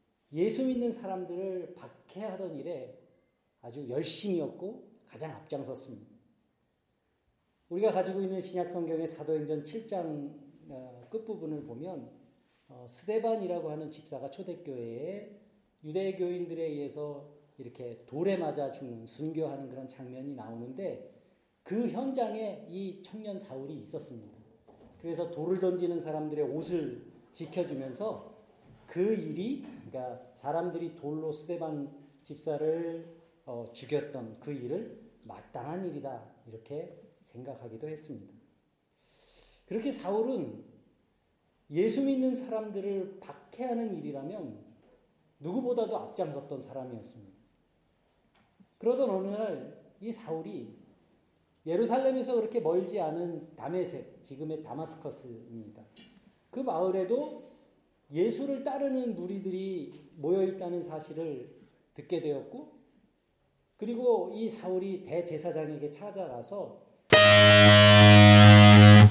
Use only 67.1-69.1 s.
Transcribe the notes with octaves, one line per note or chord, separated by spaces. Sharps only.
G#2 D#5